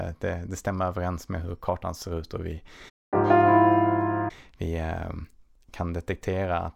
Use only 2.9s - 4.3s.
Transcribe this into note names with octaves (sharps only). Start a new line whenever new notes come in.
G#2 F3 G4
F4
E4